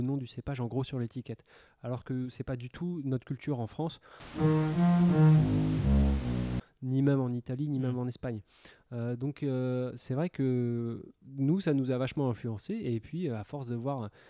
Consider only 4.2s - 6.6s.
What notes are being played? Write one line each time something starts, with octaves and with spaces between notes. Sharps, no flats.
D#3
F3
D#3
G#1
C#2
B1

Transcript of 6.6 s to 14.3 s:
ni même en Italie, ni même en Espagne. Euh, donc euh, c'est vrai que nous, ça nous a vachement influencé. Et puis à force de voir